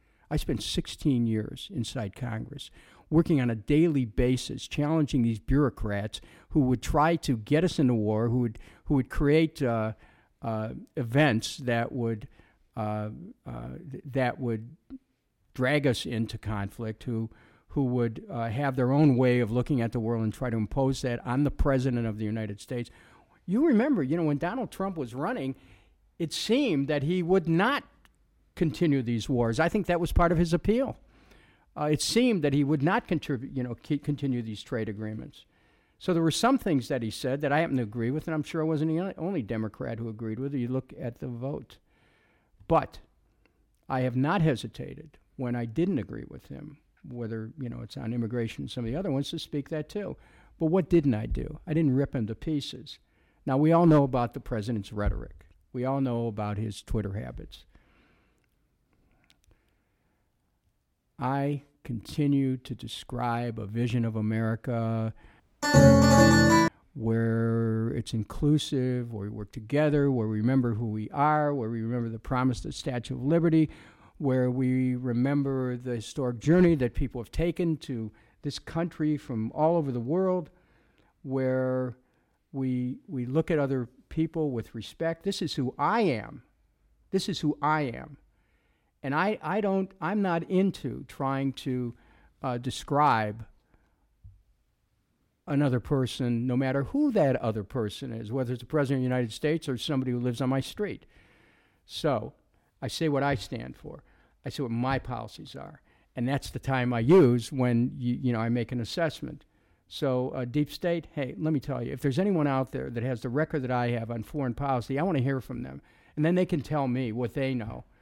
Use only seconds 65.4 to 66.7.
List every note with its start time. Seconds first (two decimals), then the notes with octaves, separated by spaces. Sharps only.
65.63 D4
65.74 F1 C#4
66.02 D4
66.11 C#4
66.18 E3 D4
66.31 D4
66.50 E4